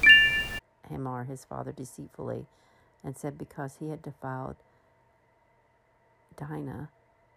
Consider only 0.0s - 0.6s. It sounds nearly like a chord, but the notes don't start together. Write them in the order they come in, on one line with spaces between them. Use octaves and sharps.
D7 A6 F7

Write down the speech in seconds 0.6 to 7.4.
Hamor his father deceitfully, and said, Because he had defiled Dinah,